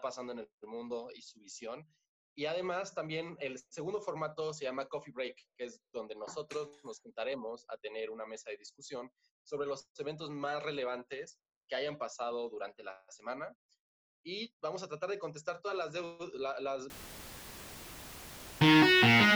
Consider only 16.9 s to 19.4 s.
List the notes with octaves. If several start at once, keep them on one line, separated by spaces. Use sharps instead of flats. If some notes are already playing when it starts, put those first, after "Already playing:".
D#3
F#4
A#2
G#3